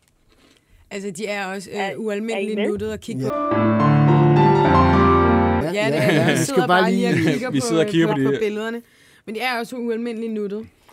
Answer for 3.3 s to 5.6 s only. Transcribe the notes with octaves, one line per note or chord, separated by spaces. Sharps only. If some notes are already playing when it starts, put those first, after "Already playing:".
Already playing: D4 E4 D6
A2
D3 C6
F3 A#5
G3 A5
A#5
F2
C6
G3 D6
A#3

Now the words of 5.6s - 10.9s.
Ja, Ja, det ja, er ja. vi. Sidder bare bare lige og kigger Vi på, og kigger på på, de- på billederne. Men de er også ualmindeligt nuttede.